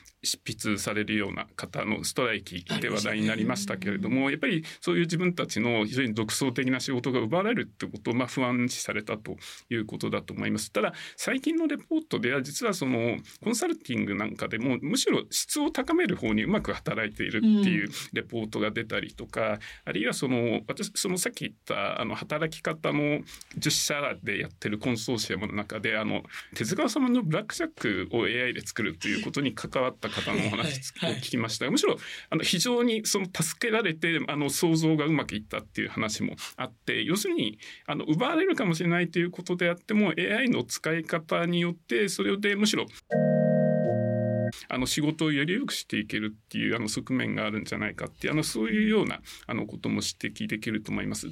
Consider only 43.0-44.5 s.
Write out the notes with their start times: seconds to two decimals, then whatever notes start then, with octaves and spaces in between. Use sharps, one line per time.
43.11 D#3 G3 A#3 C5 D#5
43.86 A#2 G3 A#3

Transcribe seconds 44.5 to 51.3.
あの仕事をより良くしていけるっていうあの側面があるんじゃないかっていうあのそういうようなあのことも指摘できると思います。